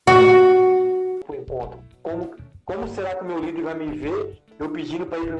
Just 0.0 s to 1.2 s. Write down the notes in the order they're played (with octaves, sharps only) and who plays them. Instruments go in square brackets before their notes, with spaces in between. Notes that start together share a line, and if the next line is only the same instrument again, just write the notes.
[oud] F#4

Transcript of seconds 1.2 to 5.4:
para o encontro. Como, como será que o meu líder vai me ver eu pedindo para ir para o